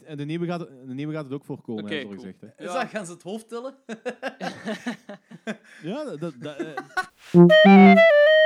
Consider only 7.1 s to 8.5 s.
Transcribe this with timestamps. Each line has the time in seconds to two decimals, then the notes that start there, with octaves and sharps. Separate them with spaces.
7.35 F3
7.50 D#5
7.65 G3 G5
7.76 F#5
7.86 F5
7.96 E5
8.10 D5
8.27 D#5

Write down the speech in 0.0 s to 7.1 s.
de, nieuwe gaat, de nieuwe gaat het ook voorkomen, Oké, hè, zo cool. gezegd. Hè. Is dat, gaan ze het hoofd tillen? Ja, dat, dat, dat, eh,